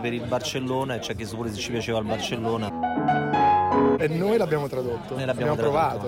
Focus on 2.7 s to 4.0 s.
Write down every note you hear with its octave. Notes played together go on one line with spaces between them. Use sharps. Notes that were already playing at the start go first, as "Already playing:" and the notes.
Already playing: E2
F#5
D3 A3
F#5
F#2 G#5
C#3 G#3 B3 B5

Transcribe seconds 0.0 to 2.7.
per il Barcellona e ci ha chiesto pure se ci piaceva il Barcellona.